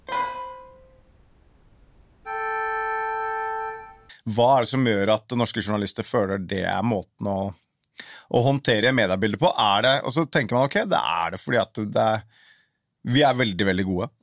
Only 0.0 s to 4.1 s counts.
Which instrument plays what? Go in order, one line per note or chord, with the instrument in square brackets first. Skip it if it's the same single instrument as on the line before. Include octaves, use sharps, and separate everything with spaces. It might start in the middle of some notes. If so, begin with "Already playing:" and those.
[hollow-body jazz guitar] C5 B5
[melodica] A4 G5